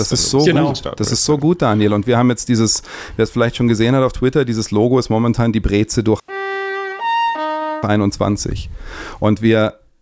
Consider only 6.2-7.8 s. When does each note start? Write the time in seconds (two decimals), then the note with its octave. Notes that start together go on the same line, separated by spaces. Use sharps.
6.30 G4
7.02 A#5
7.38 D#4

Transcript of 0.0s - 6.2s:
Das ist so Genau. gut. Das ist so gut, Daniel. Und wir haben jetzt dieses, wer es vielleicht schon gesehen hat auf Twitter, dieses Logo ist momentan die Breze durch